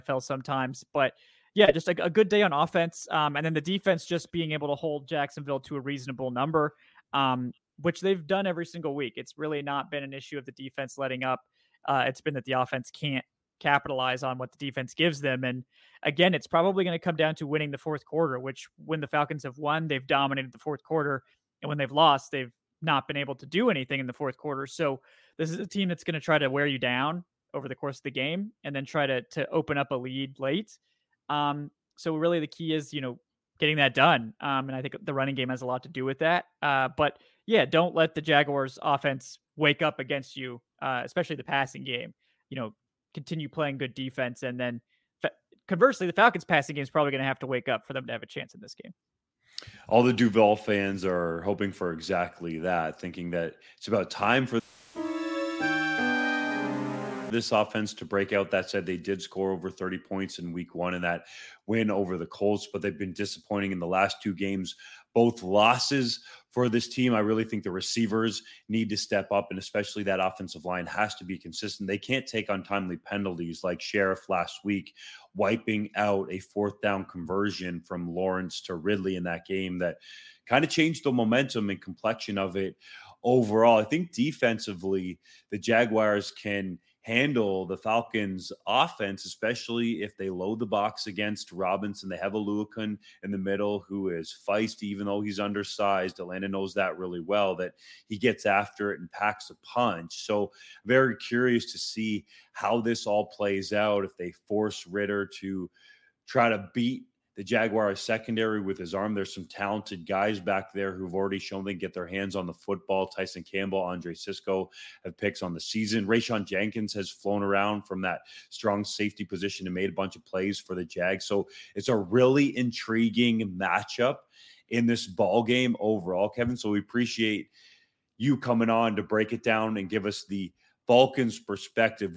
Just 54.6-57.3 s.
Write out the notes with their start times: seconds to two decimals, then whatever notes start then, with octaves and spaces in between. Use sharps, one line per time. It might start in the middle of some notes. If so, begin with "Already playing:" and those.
54.96 D#4 E4 C#5 E6 A6
55.60 D#3 G5
55.98 B3 D4 D#5 G#5
56.36 C3 G3 G#3